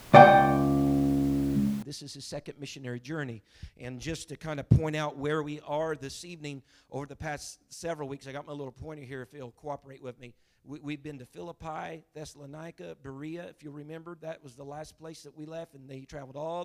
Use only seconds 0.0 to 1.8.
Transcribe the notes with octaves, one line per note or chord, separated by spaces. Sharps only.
C#2 D5 F#5 G5